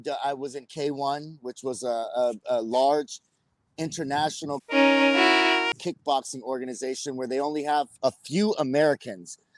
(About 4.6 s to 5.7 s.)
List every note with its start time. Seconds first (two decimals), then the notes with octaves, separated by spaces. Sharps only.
4.71 C#4 D#4 A#4
5.15 E4 F#4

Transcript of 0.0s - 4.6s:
done I was in K1, which was a, a, a large international